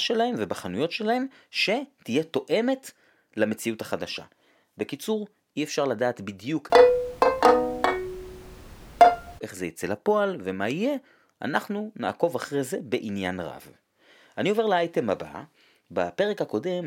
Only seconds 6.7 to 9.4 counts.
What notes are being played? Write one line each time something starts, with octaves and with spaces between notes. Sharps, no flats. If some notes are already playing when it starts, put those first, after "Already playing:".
B4 F5
C5
B3 D#4
F#4
F5